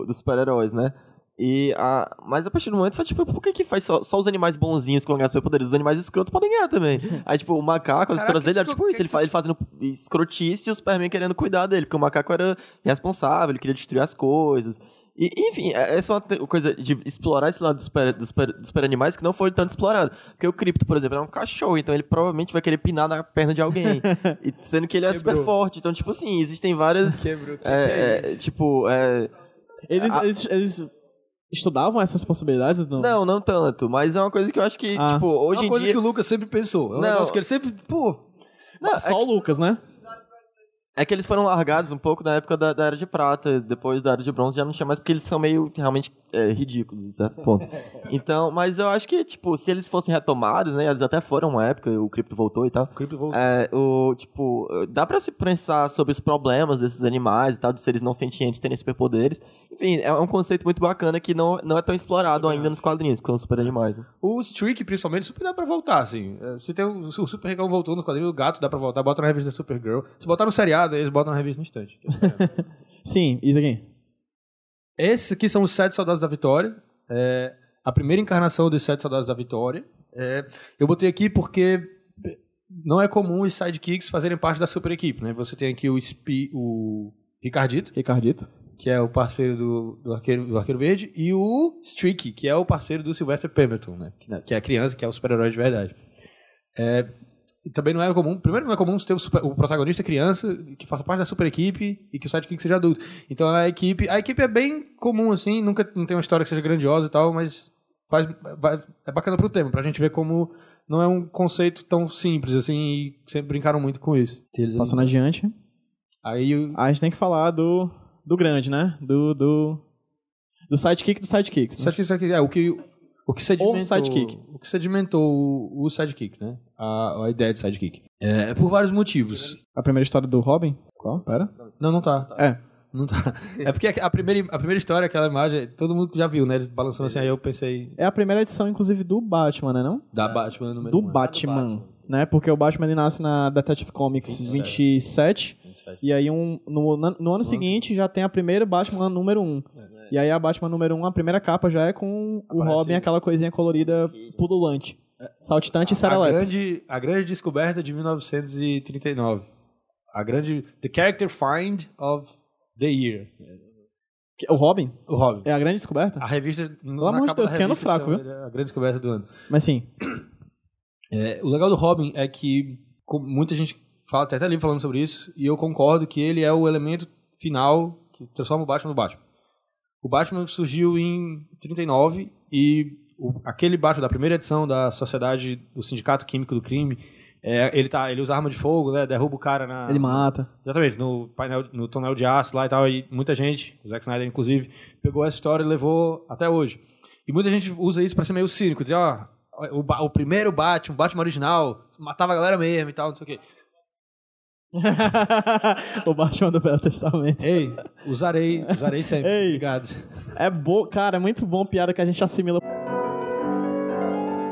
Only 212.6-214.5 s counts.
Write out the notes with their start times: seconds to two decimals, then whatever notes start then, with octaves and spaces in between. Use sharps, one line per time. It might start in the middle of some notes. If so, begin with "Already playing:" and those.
Already playing: C#3 F#3 B3 E5
212.69 C5
212.87 C#3 F#3 B3 B4
213.04 A#4
213.21 B4
213.38 D3 G3 B3 C5
213.64 C#5
213.89 D3 G3 B3 C5
214.01 F5
214.14 G#5
214.27 A5